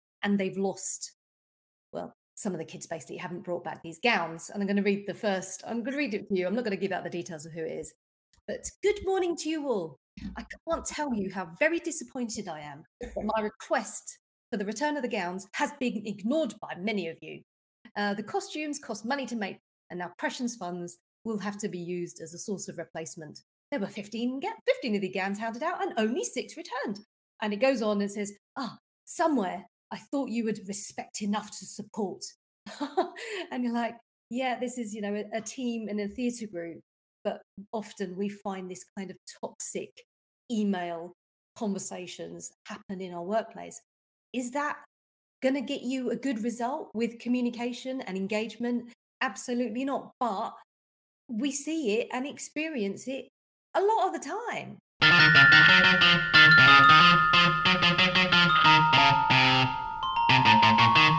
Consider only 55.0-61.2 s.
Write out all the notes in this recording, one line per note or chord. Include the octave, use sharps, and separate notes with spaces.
D#3 F6 A6
F3
D#3 F#6 A#6
C#3 F6 A6
D#3 F#6 A#6
F#3
F#3
F3
D#3 F6 A6
F6
C3
C#3 D#6
D#6
D#3
F3
F3
F#3
F3
F#3
F#3
F3 F6
D#6
D#3 A#5
C3
C#3 A5
C3
C6
A#5
C3 A5
A2 A#5
A2 C6
A#2 C#6
D#3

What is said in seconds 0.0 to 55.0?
and they've lost. Well, some of the kids basically haven't brought back these gowns, and I'm going to read the first. I'm going to read it to you. I'm not going to give out the details of who it is, but good morning to you all. I can't tell you how very disappointed I am that my request for the return of the gowns has been ignored by many of you. Uh, the costumes cost money to make, and now Prescience funds will have to be used as a source of replacement. There were 15, 15 of the gowns handed out and only six returned. And it goes on and says, ah, somewhere I thought you would respect enough to support. and you're like, yeah, this is, you know, a, a team in a theatre group. But often we find this kind of toxic email conversations happen in our workplace. Is that going to get you a good result with communication and engagement? Absolutely not. But we see it and experience it a lot of the time.